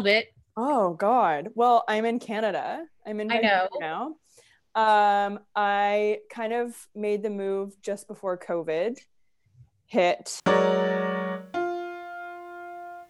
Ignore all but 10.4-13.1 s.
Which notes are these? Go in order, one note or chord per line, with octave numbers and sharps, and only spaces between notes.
F#3 G#3 A#4 C#5 D5
F4